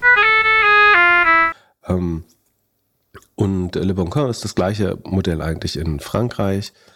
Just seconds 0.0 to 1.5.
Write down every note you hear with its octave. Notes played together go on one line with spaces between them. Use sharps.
B4
G#4
A4
A4
G#4
F4
E4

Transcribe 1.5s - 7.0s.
Ähm, und Le Bon Coin ist das gleiche Modell eigentlich in Frankreich,